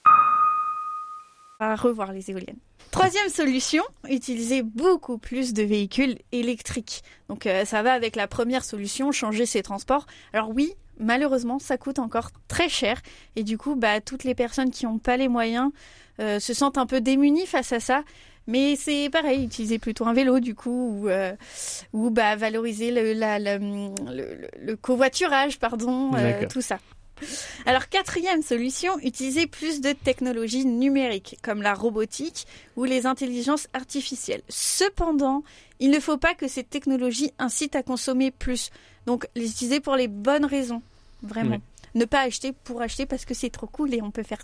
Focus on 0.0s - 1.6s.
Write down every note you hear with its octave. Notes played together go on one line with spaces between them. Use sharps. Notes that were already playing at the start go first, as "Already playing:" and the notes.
D#6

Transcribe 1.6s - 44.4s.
à revoir les éoliennes. Troisième solution, utiliser beaucoup plus de véhicules électriques. Donc euh, ça va avec la première solution, changer ses transports. Alors oui, malheureusement, ça coûte encore très cher et du coup, bah toutes les personnes qui n'ont pas les moyens euh, se sentent un peu démunies face à ça. Mais c'est pareil, utiliser plutôt un vélo du coup ou euh, ou bah valoriser le, la- la- le, le- le covoiturage, pardon, euh, tout ça. Alors quatrième solution, utiliser plus de technologies numériques comme la robotique ou les intelligences artificielles. Cependant, il ne faut pas que ces technologies incitent à consommer plus. Donc les utiliser pour les bonnes raisons, vraiment. Oui. Ne pas acheter pour acheter parce que c'est trop cool et on peut faire.